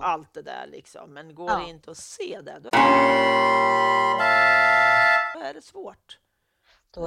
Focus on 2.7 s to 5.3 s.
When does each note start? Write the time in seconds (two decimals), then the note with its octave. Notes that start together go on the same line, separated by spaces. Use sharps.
2.73 A#2 G3 C#4 B5 C6
4.19 E5 F5 A5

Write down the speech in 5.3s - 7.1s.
är det svårt. Då